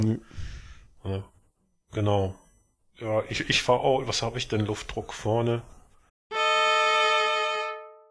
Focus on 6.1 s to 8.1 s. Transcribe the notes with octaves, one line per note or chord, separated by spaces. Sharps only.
A4 D#5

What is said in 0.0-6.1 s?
nee. Ja, genau. Ja, ich, ich fahre auch, was habe ich denn? Luftdruck vorne.